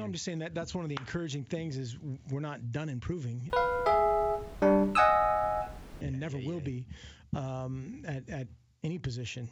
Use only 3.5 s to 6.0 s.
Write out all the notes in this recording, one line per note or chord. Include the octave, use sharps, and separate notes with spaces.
B4 F5
G#4 E5
G3 D4
D#5 F#5 G#5 D#6 E6